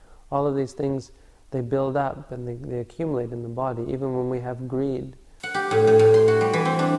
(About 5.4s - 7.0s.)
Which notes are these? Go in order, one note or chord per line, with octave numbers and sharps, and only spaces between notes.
F#5
G4
A2
A2
A2
C6
F#4
G3
E3
C4
D4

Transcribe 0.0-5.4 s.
all of these things they build up and they, they accumulate in the body. Even when we have greed,